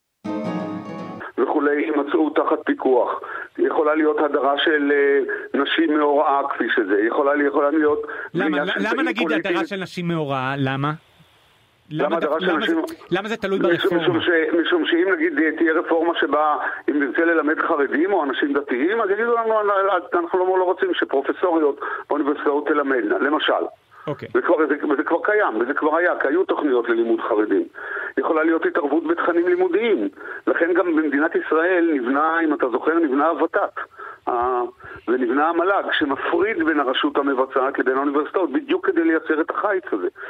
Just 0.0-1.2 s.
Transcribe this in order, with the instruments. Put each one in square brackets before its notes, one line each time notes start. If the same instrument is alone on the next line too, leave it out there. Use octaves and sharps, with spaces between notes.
[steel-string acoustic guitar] A3 D#4 E4 A4 C5
F3 F#3 D#4 G#4 C#5 D5
G#2 C#3
E3 C#5
E2 A2 F#3 D4